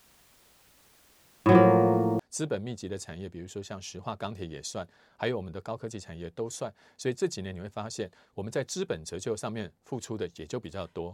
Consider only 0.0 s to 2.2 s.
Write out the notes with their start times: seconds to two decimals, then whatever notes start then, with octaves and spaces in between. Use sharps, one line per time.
1.46 A2
1.49 F#3
1.52 F3
1.55 A#3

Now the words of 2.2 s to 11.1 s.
资本密集的产业，比如说像石化、钢铁也算，还有我们的高科技产业都算。所以这几年你会发现，我们在资本折旧上面付出的也就比较多。